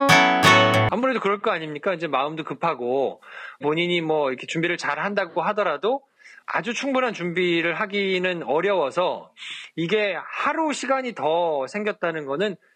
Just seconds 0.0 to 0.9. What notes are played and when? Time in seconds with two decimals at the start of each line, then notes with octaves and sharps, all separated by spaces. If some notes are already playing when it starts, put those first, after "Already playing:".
Already playing: C#4
0.09 F#3 B3 E4 A4
0.43 A2 F#3 B3 F#4 A4
0.74 A2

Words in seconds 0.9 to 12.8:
아무래도 그럴 거 아닙니까? 이제 마음도 급하고 본인이 뭐 이렇게 준비를 잘 한다고 하더라도 아주 충분한 준비를 하기는 어려워서 이게 하루 시간이 더 생겼다는 거는